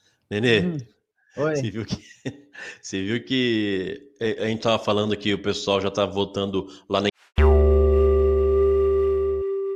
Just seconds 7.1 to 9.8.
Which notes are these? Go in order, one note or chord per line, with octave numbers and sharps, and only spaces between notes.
D2 G4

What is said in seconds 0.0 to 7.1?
Nenê, hum. você viu que você viu que a gente tava falando que o pessoal já tá voltando lá na